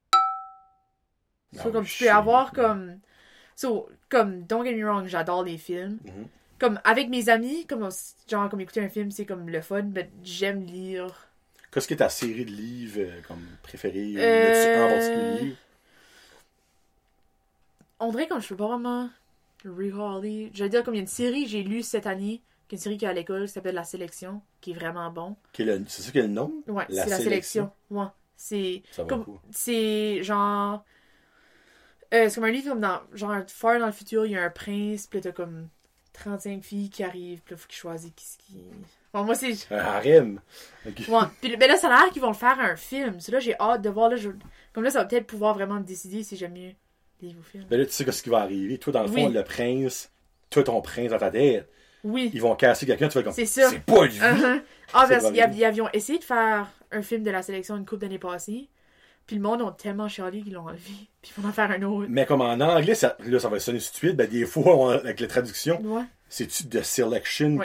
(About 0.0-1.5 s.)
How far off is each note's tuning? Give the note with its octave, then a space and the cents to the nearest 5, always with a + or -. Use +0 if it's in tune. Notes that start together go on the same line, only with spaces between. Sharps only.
G5 -35 E6 +0